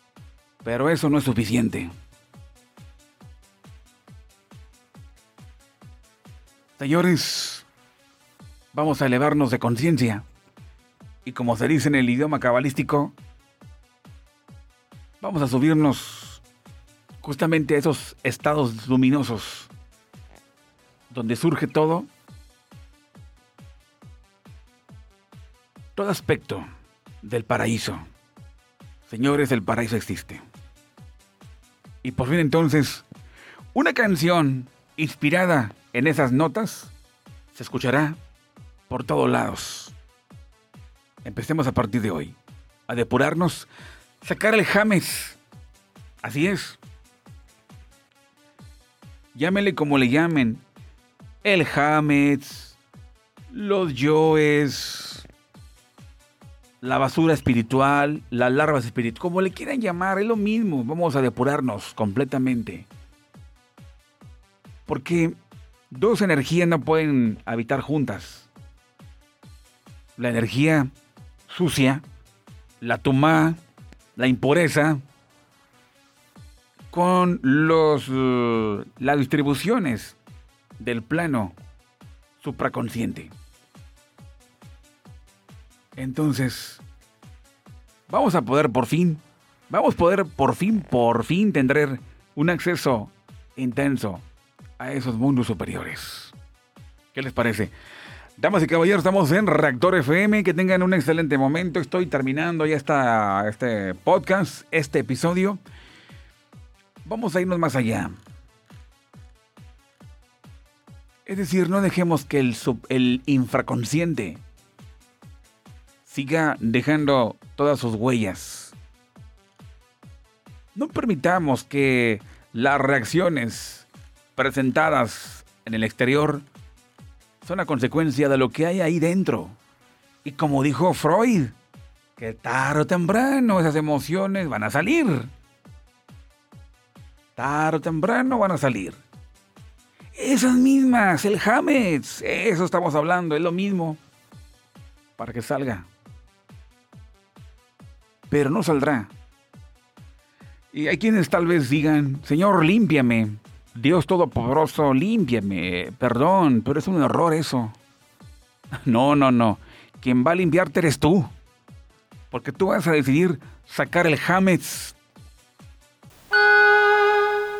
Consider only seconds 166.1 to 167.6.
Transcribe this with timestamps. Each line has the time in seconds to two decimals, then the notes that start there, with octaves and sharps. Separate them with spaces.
166.33 G#4 F#6